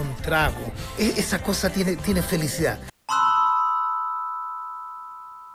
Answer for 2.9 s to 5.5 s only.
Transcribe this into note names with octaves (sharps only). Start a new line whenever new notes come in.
A5 B5 C6 D#6 E6 F#6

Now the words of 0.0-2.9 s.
un trago. E- esa cosa tiene, tiene felicidad.